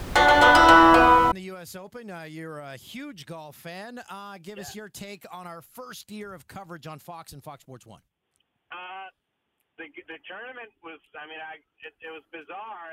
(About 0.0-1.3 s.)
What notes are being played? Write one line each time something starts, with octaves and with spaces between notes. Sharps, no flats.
B2 D4
D4
B3 D4
E4
E3
B3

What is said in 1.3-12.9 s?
the U.S. Open. Uh, you're a huge golf fan. Uh, give us your take on our first year of coverage on Fox and Fox Sports One. Uh, the the tournament was. I mean, I it, it was bizarre